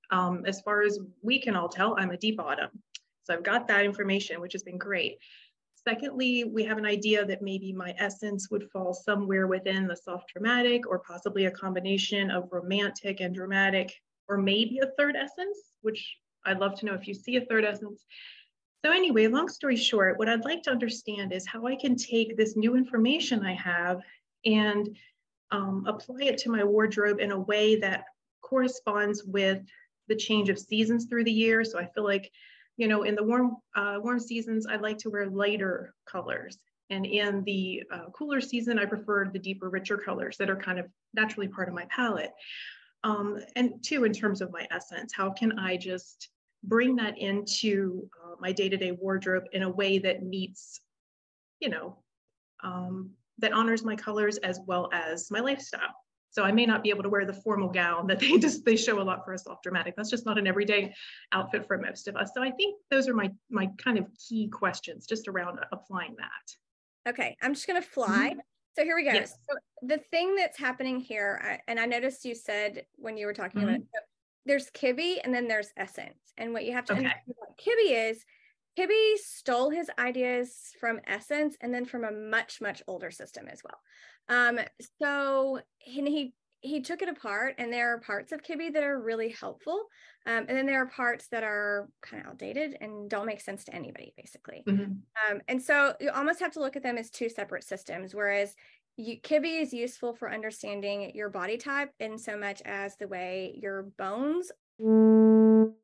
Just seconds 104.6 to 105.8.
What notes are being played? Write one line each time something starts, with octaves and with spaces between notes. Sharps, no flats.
A3